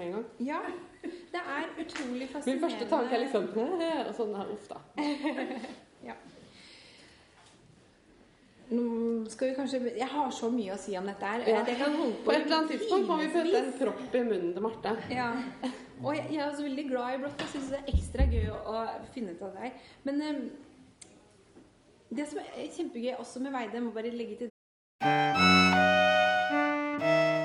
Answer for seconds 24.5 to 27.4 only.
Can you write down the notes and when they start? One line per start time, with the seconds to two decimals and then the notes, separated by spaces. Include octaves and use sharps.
25.02 D3 G5
25.36 F#2 F#5 E6
25.78 D#5 F#5
26.51 D4
27.01 D#3 E5